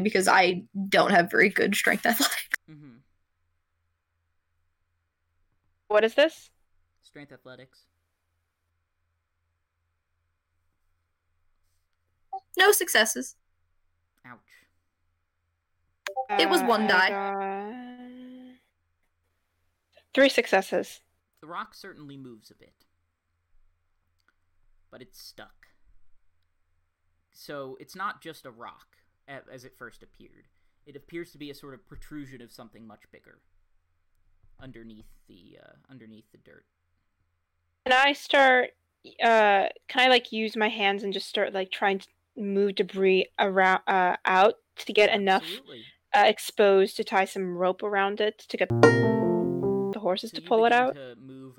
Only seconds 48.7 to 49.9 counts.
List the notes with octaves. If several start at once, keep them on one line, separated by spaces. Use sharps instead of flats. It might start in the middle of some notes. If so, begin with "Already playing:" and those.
Already playing: A#2
C3 A#4
A3
F3
C3
G3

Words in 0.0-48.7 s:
because I don't have very good strength athletics. Mm-hmm. What is this? Strength athletics. No successes. Ouch. It was one Uh, die. got Three successes. The rock certainly moves a bit, but it's stuck. So it's not just a rock as it first appeared. It appears to be a sort of protrusion of something much bigger underneath the uh, underneath the dirt. Can I start? Uh, can I like use my hands and just start like trying to move debris around uh, out to get enough uh, exposed to tie some rope around it to get